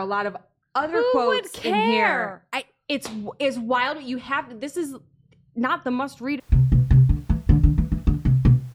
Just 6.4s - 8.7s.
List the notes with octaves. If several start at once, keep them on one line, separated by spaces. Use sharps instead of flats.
C3
B2
C3
D3
E3
D3
D3
E3
E3
D3
C3
B2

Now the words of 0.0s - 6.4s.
a lot of other Who would quotes in here. care? I, it's it's wild. You have this is not the must read